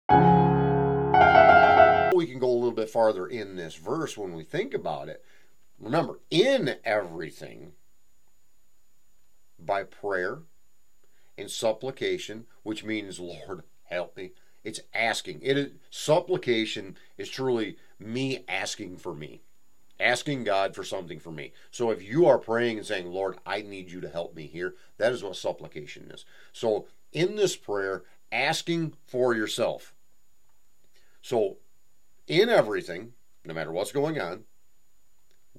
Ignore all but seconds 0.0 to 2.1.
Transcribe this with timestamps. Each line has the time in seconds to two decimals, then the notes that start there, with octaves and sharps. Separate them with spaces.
0.09 C#2 C#3 F3 F#5 G#5
1.14 F#5
1.21 F5 G5
1.35 E5 F#5
1.49 F5 G5
1.63 F5 G5
1.77 E5 F#5